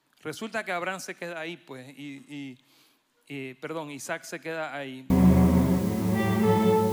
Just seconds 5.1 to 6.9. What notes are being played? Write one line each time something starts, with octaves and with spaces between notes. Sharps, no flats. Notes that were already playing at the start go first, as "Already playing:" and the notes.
Already playing: E2 C3 F#3
A2 F#3
G4
A4